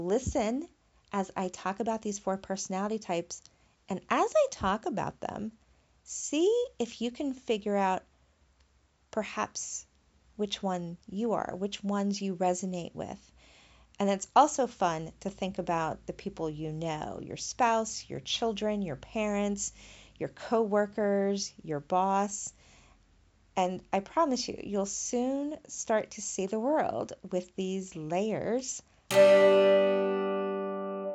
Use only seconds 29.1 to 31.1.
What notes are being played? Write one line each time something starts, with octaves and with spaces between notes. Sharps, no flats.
G3 B3 D4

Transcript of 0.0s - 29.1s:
listen as I talk about these four personality types and as I talk about them, see if you can figure out perhaps which one you are, which ones you resonate with. And it's also fun to think about the people you know, your spouse, your children, your parents, your coworkers, your boss, and I promise you, you'll soon start to see the world with these layers